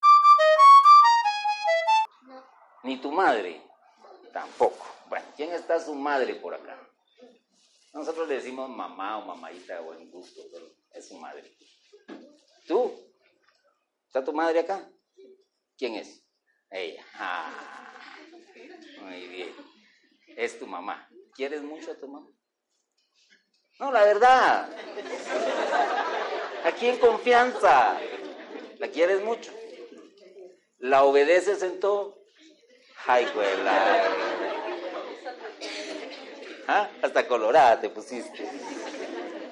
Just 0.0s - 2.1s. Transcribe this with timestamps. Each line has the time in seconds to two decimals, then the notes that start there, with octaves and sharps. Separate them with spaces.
0.03 D6
0.23 D6
0.38 D#5
0.58 C#6
0.84 D6
1.03 A#5
1.24 G#5
1.47 G#5
1.67 E5
1.87 A5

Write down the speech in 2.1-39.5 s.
No, Ni tu madre. Tampoco. Bueno, ¿quién está su madre por acá? Nosotros le decimos mamá o mamadita de buen gusto, pero es su madre. ¿Tú? ¿Está tu madre acá? ¿Quién es? Ella. Ah, muy bien. Es tu mamá. ¿Quieres mucho a tu mamá? No, la verdad. Aquí en confianza. La quieres mucho. La obedeces en todo. Ay, güey, ¿Ah? Hasta colorada te pusiste.